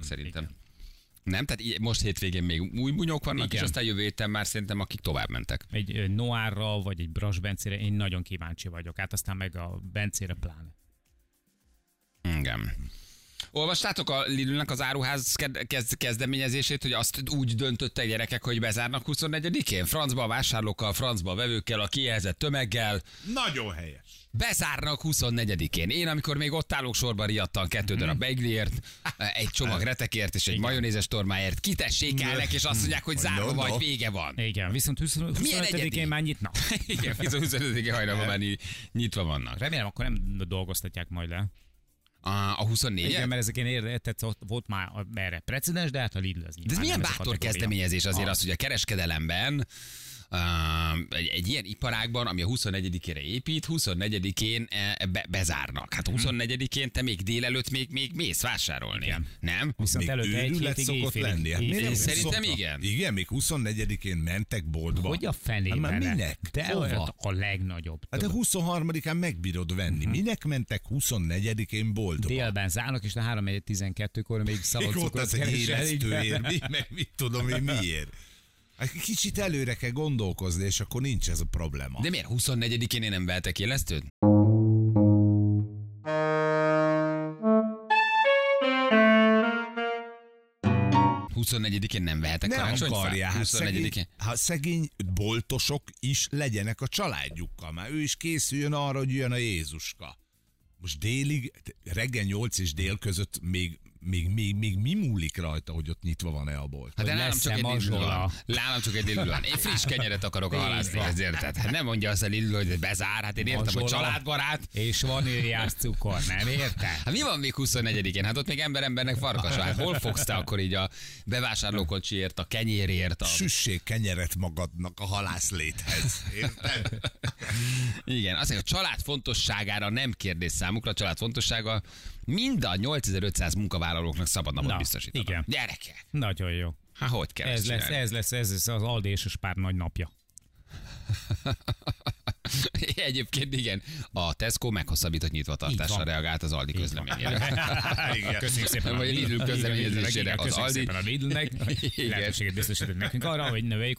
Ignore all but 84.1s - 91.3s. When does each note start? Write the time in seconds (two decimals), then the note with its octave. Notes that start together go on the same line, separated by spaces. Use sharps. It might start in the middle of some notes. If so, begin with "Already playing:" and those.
84.23 G#2
84.44 A2
84.96 G#2
86.07 D#3
87.42 A3
87.91 A5
88.25 C#5
88.62 C4
88.91 A3
89.43 A#3
89.77 A#3
90.64 G2 B2
90.92 C#4 A#5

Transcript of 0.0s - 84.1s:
szerintem. Nem? Tehát most hétvégén még új bunyók vannak, Igen. és aztán jövő héten már szerintem akik tovább mentek. Egy Noárra, vagy egy Bras Bencére én nagyon kíváncsi vagyok. Hát aztán meg a Bencére pláne. Igen. Olvastátok a Lidlnek az áruház kezdeményezését, hogy azt úgy döntöttek gyerekek, hogy bezárnak 24-én? Francba a vásárlókkal, francba a vevőkkel, a kijelzett tömeggel. Nagyon helyes. Bezárnak 24-én. Én, amikor még ott állok sorban riadtan kettő darab beigliért, egy csomag retekért és egy majonézes tormáért, kitessékelnek, és azt mondják, hogy zárva No, no. vagy, vége van. Igen, viszont 20 Milyen egyedi? 25-én már nyitnak. Igen, bizony 25-én hajnalban már ny- nyitva vannak. Remélem, akkor nem dolgoztatják majd le. A, a 24 Igen, mert ezek én értettem, ott volt már erre precedens, de hát a Lidl az De ez milyen bátor kezdeményezés azért Az. hogy a kereskedelemben egy, egy ilyen iparágban, ami a 24-ére épít, 24-én e, be, bezárnak. Hát 24-én te még délelőtt még, még mész vásárolni. Igen. Nem? Viszont Még előtte egy hétig szokott éjfélig. lenni. Hát éjfélig. Szerintem szokta? igen. Igen, még 24-én mentek boltba. Hogy a fenében? Hát már minek? De Hova? a legnagyobb. Hát de 23-án megbírod venni. Minek mentek 24-én boltba? Délben zárnak, és a 3-12-kor még Még ott szaloncukrot az egy keresel, így éreztőér, be- mi, meg mit tudom én miért. Hát Kicsit előre kell gondolkozni, és akkor nincs ez a probléma. De miért? 24-én én nem vehetek élesztőt?